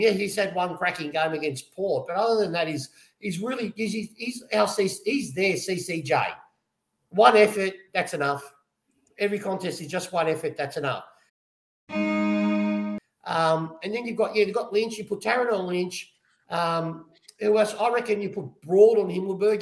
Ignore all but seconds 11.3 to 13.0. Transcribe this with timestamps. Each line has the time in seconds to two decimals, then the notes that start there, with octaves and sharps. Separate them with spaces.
11.89 G#3 D#4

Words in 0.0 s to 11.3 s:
Yeah, he's had one cracking game against Port, but other than that, he's he's really he's he's our he's their CCJ. One effort, that's enough. Every contest is just one effort, that's enough.